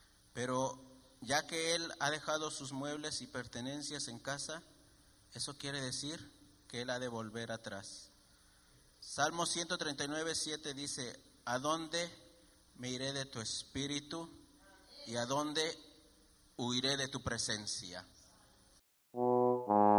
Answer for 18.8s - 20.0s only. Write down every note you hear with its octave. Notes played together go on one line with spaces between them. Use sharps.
B2
G#2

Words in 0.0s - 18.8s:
Pero ya que él ha dejado sus muebles y pertenencias en casa, eso quiere decir que Él ha de volver atrás. Salmo 139, 7 dice, ¿a dónde me iré de tu espíritu y a dónde huiré de tu presencia?